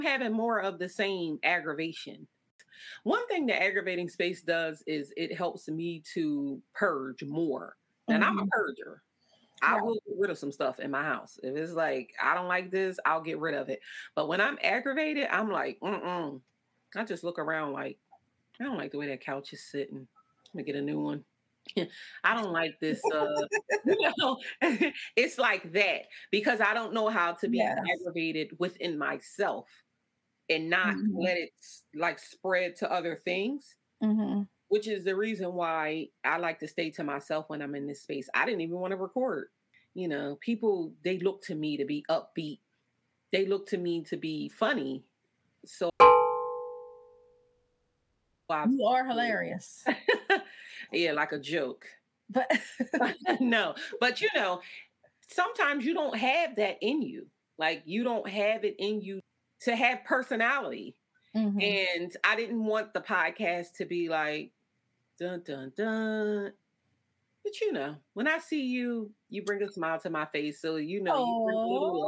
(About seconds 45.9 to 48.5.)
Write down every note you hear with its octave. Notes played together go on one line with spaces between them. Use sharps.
A4 B4 G#5 A5 C6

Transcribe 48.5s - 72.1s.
I You are hilarious. yeah, like a joke. But no, but you know, sometimes you don't have that in you. Like you don't have it in you to have personality. Mhm. And I didn't want the podcast to be like dun dun dun. But you know, when I see you, you bring a smile to my face. So you know, you bring a little